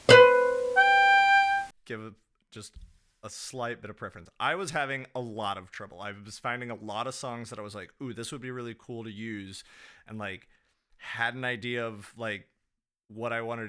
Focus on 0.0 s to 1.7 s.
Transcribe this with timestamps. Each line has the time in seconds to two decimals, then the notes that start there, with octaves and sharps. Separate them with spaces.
0.09 B4 C5
0.77 G5